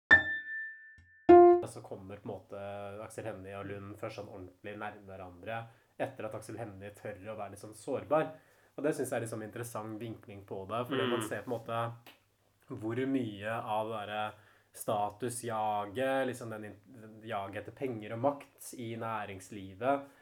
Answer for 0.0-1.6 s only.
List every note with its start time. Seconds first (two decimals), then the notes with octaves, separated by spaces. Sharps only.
0.11 A6
1.29 F4